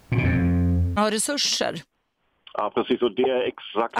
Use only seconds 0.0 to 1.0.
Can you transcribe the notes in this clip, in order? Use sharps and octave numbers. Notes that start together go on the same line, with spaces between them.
A#2
B2
F2